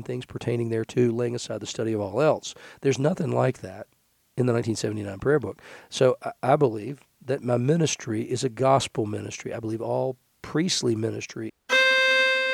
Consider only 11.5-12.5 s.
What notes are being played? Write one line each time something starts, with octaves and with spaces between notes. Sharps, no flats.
C5